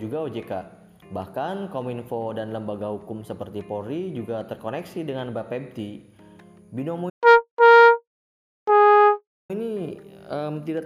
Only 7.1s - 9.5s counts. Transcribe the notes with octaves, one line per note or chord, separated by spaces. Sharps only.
A#4
A#4
G#4